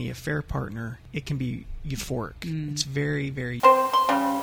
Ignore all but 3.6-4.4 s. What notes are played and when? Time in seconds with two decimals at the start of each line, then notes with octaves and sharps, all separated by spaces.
3.63 C4 C5
3.93 C6
4.09 C#3 G3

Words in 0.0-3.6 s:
the affair partner. It can be euphoric. Mm. It's very, very